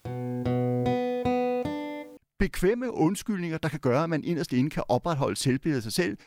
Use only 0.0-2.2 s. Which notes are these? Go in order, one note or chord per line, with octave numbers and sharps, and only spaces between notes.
B2
B2
B3
B3
D4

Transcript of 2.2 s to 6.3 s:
bekvemme undskyldninger, der kan gøre, at man inderst inde kan opretholde selvbilledet af sig selv,